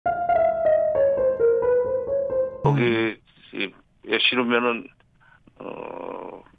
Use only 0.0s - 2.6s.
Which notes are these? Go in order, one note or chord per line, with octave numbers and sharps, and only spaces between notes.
F5
F5
E5
D#5
C#5
C5
A#4
B4
C5
C#5
C5